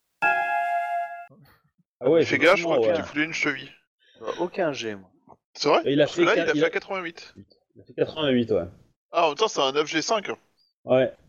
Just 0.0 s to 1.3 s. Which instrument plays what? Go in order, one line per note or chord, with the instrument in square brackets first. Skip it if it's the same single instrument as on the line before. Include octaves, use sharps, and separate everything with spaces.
[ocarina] F5 [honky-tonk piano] G5 G#5 [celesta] F6 G#6 E7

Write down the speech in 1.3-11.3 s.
Hein. Ah ouais, Fais gaffe, je crois que tu foulais une cheville. Aucun G, moi. C'est vrai il a fait, Là, il a il fait a- à 88. il a fait 88, ouais. Ah, en même temps, c'est un 9G5. hein. Ouais,